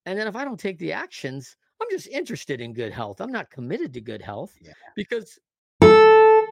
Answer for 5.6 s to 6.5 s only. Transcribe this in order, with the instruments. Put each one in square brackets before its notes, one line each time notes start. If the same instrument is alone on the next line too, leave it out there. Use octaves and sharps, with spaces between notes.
[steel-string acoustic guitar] A4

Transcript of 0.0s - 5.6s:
And then if i don't take the actions i'm just interested in good health. I'm not committed to good health yeah. because